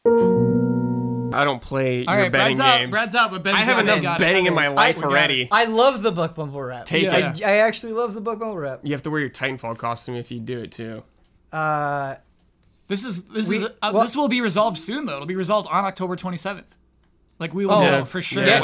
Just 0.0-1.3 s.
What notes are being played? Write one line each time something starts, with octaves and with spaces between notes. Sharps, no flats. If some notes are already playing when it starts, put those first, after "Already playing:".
A#3 A#4
F#3
B2
B2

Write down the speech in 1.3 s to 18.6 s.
I don't play All your right. betting Brad's out. games. Brad's out. But Ben's I have out. enough We got it. betting in my life we got already. I love the Buck Bumble rap. Take Yeah. it. I, I actually love the Buck Bumble rap. You have to wear your Titanfall costume if you do it too. Uh, This is this We- is uh, well- this will be resolved soon though. It'll be resolved on October 27th. Like we will Oh, know for sure Yes.